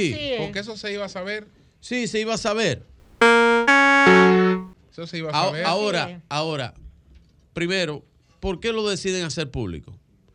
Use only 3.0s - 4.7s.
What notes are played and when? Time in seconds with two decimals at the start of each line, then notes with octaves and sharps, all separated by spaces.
3.21 A#3
3.68 C#4
4.06 F#3 F#4 A4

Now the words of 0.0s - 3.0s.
Sí. Porque eso se iba a saber. Sí, se iba a saber.